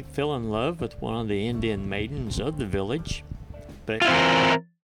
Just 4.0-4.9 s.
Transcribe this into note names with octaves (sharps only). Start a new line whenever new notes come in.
E3 C4 E4 F4 A#4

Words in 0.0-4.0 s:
fell in love with one of the Indian maidens of the village, but